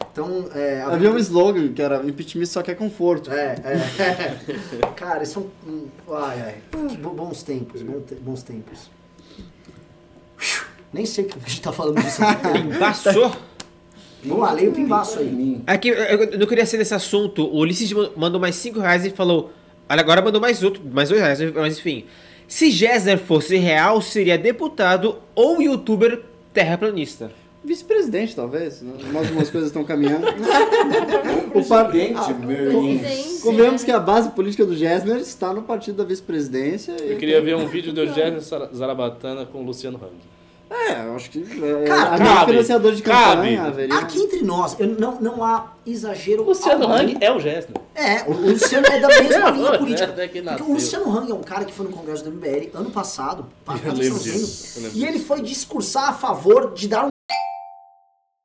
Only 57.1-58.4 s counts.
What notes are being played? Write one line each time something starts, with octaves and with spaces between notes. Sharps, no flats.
F5 G5 A5 D7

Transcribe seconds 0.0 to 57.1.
Então, é, Havia um slogan que era impeachment só quer conforto. É, é. Cara, são. hum, Ai, ai. Que bo- bons tempos, bons tempos. Nem sei o que a gente tá falando disso aqui. Vamos lá, leia o pimbaço aí. Aqui, eu eu não queria ser nesse assunto. O Ulisses ma- mandou mais 5 reais e falou. Olha, agora mandou mais outro, mais 2 reais, mas enfim. Se Gessner fosse real, seria deputado ou youtuber terraplanista. Vice-presidente, talvez. né? Algumas coisas estão caminhando. O par- presidente, Ah, Convenhamos né? que a base política do Gessner está no partido da vice-presidência. e- Eu queria ver um vídeo do Eugênio Zara- Zarabatana com o Luciano Hang. É, eu acho que é, Cara, a cabe, financiador de cabe. campanha haveria. Aqui entre nós, eu, não, não há exagero. O Luciano algum. Hang é o Gessner. É, o Luciano é da mesma linha política. Porque o Luciano Hang é um cara que foi no Congresso do MBL ano passado, Eu lembro sozinho, disso, eu lembro e ele foi discursar a favor de dar um